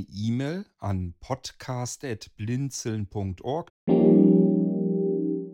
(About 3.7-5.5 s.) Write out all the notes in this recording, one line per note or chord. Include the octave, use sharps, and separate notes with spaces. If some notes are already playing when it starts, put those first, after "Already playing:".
F3 G3 A#3 C#4 D#4 G4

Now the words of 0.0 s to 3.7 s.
E-Mail an podcast.blinzeln.org.